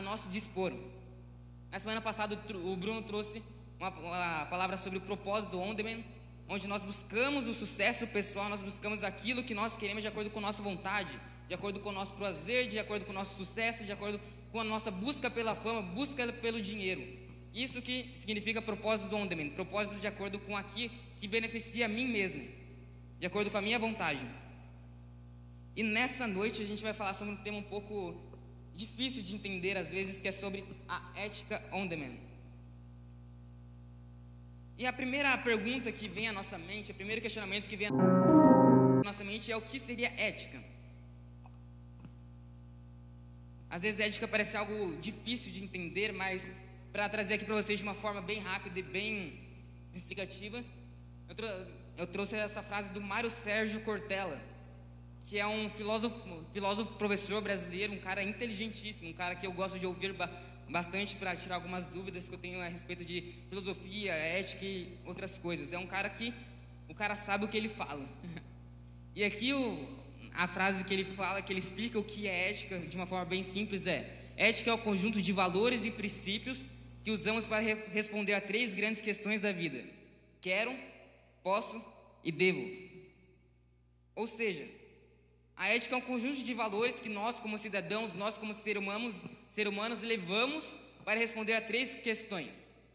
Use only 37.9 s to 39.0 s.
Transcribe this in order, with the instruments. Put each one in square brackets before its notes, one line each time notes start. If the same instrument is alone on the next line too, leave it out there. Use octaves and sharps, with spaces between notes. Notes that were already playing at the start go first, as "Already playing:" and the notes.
Already playing: [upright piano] C3 C4 [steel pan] C#4
[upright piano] F#3
F#3
[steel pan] D#4
C#4
[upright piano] C3 [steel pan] C4
[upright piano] C3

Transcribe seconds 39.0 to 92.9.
nossa mente é o que seria ética? Às vezes ética parece algo difícil de entender, mas para trazer aqui para vocês de uma forma bem rápida e bem explicativa, eu, trou eu trouxe essa frase do Mário Sérgio Cortella que é um filósofo, filósofo professor brasileiro, um cara inteligentíssimo, um cara que eu gosto de ouvir bastante para tirar algumas dúvidas que eu tenho a respeito de filosofia, ética e outras coisas. É um cara que o cara sabe o que ele fala. E aqui o, a frase que ele fala, que ele explica o que é ética de uma forma bem simples é: ética é o conjunto de valores e princípios que usamos para re responder a três grandes questões da vida: quero, posso e devo. Ou seja, a ética é um conjunto de valores que nós, como cidadãos, nós, como ser humanos, ser humanos, levamos para responder a três questões: